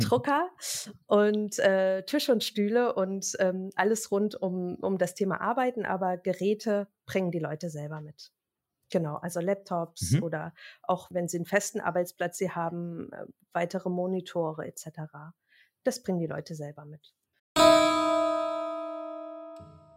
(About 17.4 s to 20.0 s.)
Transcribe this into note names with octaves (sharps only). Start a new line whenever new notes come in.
D#4 E4